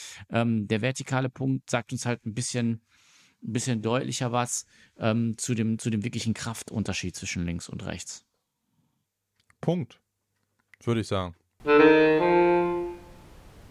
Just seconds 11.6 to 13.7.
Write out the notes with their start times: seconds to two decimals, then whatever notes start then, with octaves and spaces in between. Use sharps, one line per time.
11.68 D3
11.79 D#3
12.20 F3